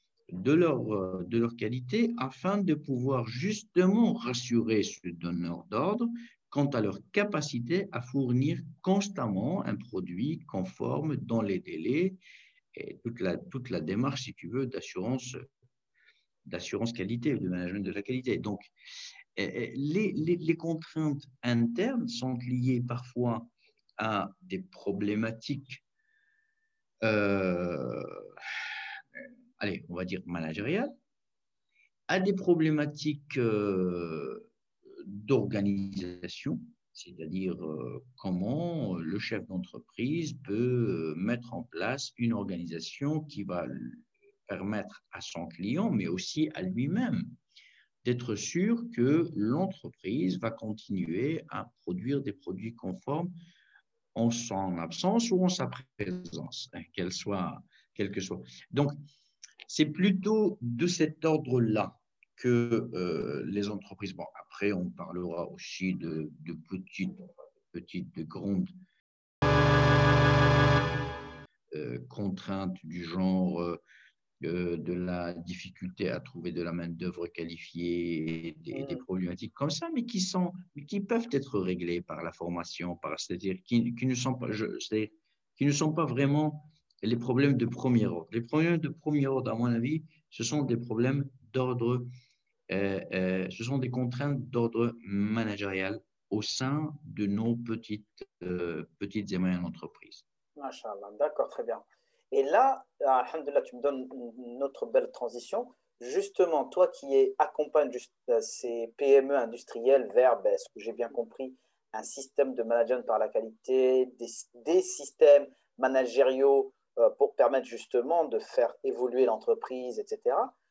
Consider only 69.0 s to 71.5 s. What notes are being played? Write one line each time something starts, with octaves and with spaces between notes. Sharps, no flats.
D2 B2 D3 G#4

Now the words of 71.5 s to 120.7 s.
euh, contraintes du genre euh, de la difficulté à trouver de la main-d'œuvre qualifiée et des, des, problématiques comme ça, mais qui sont, qui peuvent être réglées par la formation, par, c'est-à-dire qui, qui ne sont pas, je, qui ne sont pas vraiment les problèmes de premier ordre. Les problèmes de premier ordre, à mon avis, ce sont des problèmes d'ordre, ce sont des contraintes d'ordre managérial au sein de nos petites, euh, petites et moyennes entreprises. D'accord, très bien. Et là, alhamdulillah, tu me donnes une autre belle transition. Justement, toi qui accompagnes euh, ces PME industrielles vers, ben, ce que j'ai bien compris, un système de management par la qualité, des, systèmes managériaux euh, pour permettre justement de faire évoluer l'entreprise, etc.